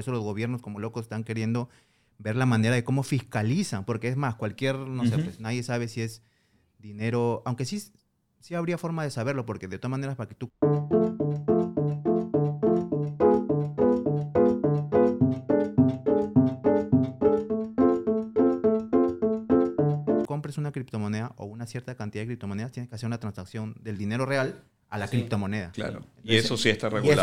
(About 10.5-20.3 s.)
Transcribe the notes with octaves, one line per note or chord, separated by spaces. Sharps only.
D3
F3 A3
D3
F3 A3
D3
F3 A3
D3
F3 A3
D3
G#3 B3 F4 B4
D3
G#3 B3 F4 B4
D3
G#3 B3 F4 B4
D3
G#3 B3 F4 B4
C3
G#3 D4 A4
C3
G#3 D4 A4
C3
G#3 D4 A4
C3
G#3 D4 A4
A3
C4 F4 A4
A3
C4 F4 A4
A3
C4 F4 A4
A3
C4 F4 A4
D3
A3 D4 F4